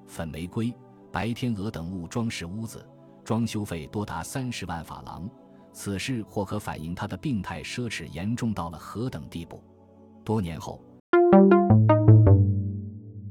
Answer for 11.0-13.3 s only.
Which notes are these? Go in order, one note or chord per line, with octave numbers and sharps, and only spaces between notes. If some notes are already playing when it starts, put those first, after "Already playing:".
F4
G3
F4
A2
D#4
A2
G2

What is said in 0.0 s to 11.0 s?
粉玫瑰、白天鹅等物装饰屋子，装修费多达三十万法郎。此事或可反映他的病态奢侈严重到了何等地步。多年后，